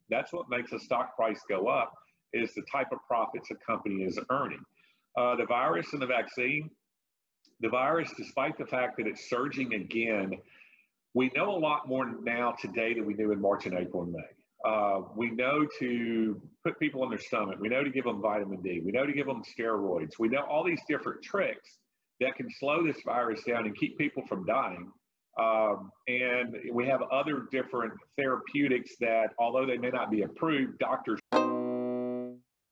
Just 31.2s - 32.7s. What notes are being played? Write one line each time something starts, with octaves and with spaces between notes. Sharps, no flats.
B2 C4 D#4 C5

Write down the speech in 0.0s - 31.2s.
That's what makes a stock price go up is the type of profits a company is earning. Uh, the virus and the vaccine, the virus, despite the fact that it's surging again, we know a lot more now today than we knew in March and April and May. Uh, we know to put people on their stomach. We know to give them vitamin D. We know to give them steroids. We know all these different tricks that can slow this virus down and keep people from dying. Um, and we have other different therapeutics that, although they may not be approved, doctors